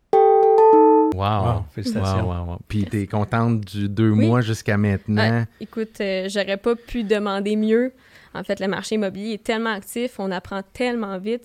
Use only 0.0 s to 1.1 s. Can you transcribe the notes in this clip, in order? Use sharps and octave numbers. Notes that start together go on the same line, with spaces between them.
G4 A4 G5
A4
A4 A5
D#4